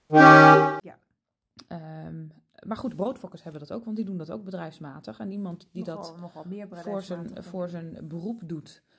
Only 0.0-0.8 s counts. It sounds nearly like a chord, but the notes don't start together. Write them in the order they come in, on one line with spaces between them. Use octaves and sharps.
D#3 G4 C#4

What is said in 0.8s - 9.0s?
Ja. Ehm, maar goed, broodfokkers hebben dat ook, want die doen dat ook bedrijfsmatig. En iemand die nogal, dat nogal meer voor zijn, voor zijn beroep doet,